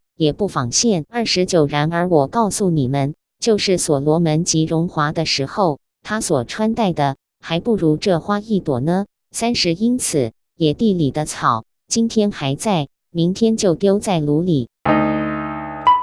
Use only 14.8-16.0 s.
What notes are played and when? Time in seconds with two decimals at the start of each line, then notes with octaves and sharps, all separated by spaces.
14.85 D2 D#4
15.87 B5